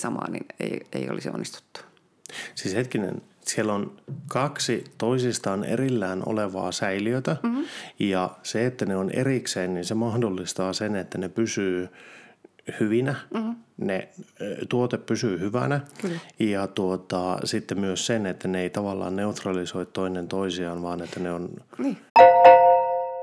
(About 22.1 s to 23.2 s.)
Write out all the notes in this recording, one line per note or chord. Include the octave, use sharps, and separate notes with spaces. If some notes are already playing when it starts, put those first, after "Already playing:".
C5 F5 A#5
C5 F5 A#5